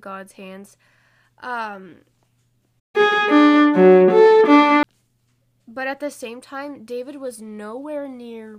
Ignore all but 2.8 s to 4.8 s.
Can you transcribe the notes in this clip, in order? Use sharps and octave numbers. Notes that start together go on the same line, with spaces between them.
G#4
D4
F#3
A4
D4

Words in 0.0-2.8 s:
God's hands. Um,